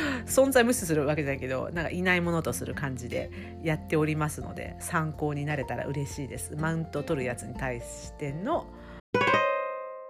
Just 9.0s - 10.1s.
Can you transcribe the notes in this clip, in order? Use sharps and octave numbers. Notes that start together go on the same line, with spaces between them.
B4
C#5
C5
D#5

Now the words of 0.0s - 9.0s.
存在無視するわけじゃないけどなんかいないものとする感じでやっておりますので参考になれたら嬉しいです。マウント取るやつに対しての